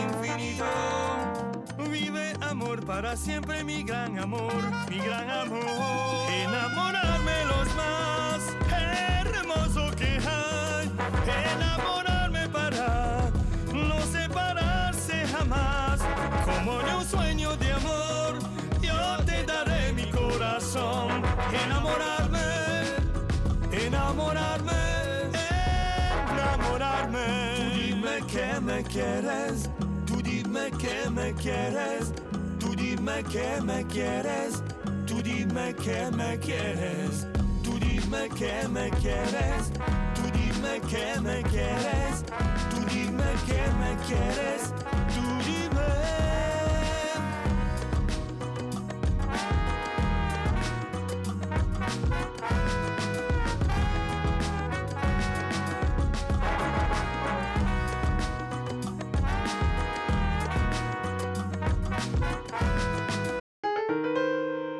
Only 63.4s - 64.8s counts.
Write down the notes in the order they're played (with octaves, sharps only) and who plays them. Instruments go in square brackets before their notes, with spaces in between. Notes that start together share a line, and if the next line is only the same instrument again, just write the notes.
[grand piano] G#4
A4
D#3 A#4
B4
C5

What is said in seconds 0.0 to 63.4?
infinito. Vive amor para siempre, mi gran amor, mi gran amor. Enamorarme los más Enamorarme para no separarse jamás. Como en un sueño de amor, yo te daré mi corazón. Enamorarme, enamorarme, enamorarme. Dime que me quieres. Tú dime que me quieres, tú dime que me quieres, tú dime que me quieres, tú dime que me quieres, tú dime que me quieres, tú dime que me quieres, tú dime.